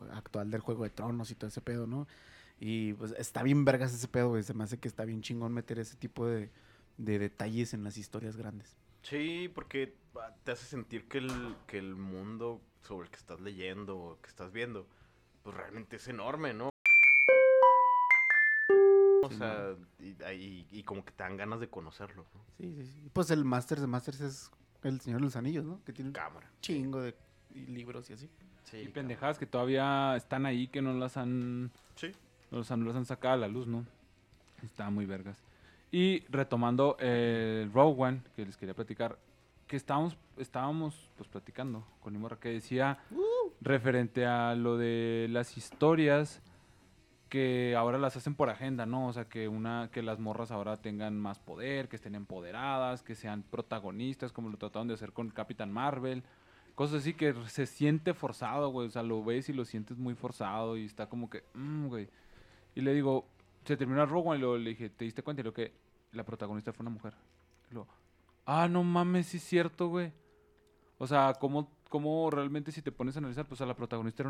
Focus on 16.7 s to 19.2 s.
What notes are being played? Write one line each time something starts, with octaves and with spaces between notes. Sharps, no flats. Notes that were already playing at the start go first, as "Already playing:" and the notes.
D7
C#7
C5
B5
C7
A6
G4